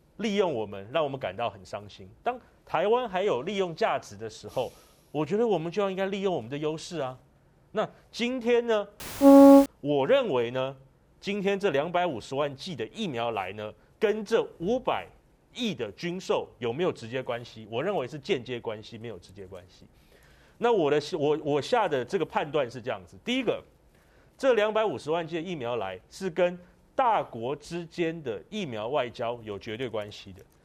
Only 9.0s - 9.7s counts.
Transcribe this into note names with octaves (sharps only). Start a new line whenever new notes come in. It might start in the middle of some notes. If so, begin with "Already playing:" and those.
C#4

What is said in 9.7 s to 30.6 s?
我认为呢，今天这两百五十万剂的疫苗来呢，跟这五百亿的军售有没有直接关系？我认为是间接关系，没有直接关系。那我的我我下的这个判断是这样子：第一个，这两百五十万剂的疫苗来是跟大国之间的疫苗外交有绝对关系的。